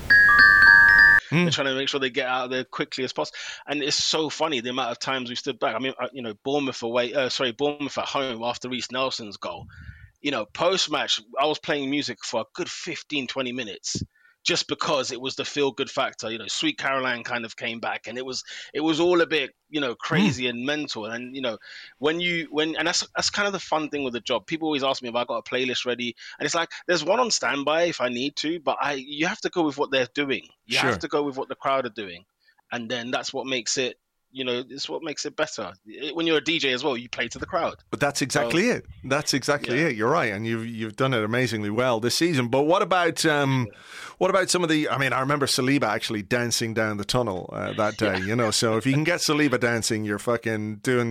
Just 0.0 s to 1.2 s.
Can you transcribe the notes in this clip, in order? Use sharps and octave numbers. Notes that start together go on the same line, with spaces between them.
G#6 A#6
D6 G6
G6 A6
G6
A#5 G#6
A#6
A6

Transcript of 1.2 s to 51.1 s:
Mm. They're trying to make sure they get out of there quickly as possible. And it's so funny the amount of times we stood back. I mean, uh, you know, Bournemouth away, uh, sorry, Bournemouth at home after Reiss Nelson's goal. You know, post match, I was playing music for a good 15, 20 minutes just because it was the feel good factor. You know, Sweet Caroline kind of came back, and it was it was all a bit you know crazy mm. and mental. And you know, when you when and that's that's kind of the fun thing with the job. People always ask me if I got a playlist ready, and it's like there's one on standby if I need to, but I you have to go with what they're doing. You sure. have to go with what the crowd are doing, and then that's what makes it you know, it's what makes it better. When you're a DJ as well, you play to the crowd. But that's exactly so, it. That's exactly yeah. it. You're right, and you've you've done it amazingly well this season. But what about um, what about some of the? I mean, I remember Saliba actually dancing down the tunnel uh, that day. Yeah. You know, so if you can get Saliba dancing, you're fucking doing.